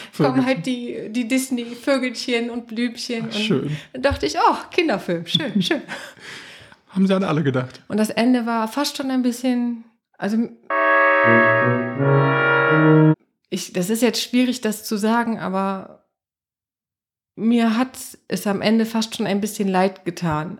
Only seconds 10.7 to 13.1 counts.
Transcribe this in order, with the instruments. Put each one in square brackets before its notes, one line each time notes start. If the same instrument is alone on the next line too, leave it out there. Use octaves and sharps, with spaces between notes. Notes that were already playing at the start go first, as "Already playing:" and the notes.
Already playing: [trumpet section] D#4 G4 C#5 E5
[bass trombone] A#2
B2
[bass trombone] C#3 [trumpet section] G3 C#4 E4 A#4
[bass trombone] D#3